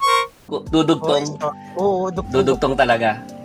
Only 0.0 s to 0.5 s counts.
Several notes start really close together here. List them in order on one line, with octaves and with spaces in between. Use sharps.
C#6 C5 A#4